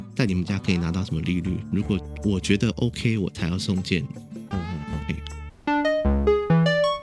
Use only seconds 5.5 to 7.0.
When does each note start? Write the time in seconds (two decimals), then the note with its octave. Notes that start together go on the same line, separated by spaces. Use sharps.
5.67 D4
5.85 D#5
6.05 C#2
6.27 G#4
6.50 E3
6.66 D5
6.84 C#6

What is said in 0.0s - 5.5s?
在你们家可以拿到什么利率？如果我觉得 OK，我才要送件。嗯嗯 OK，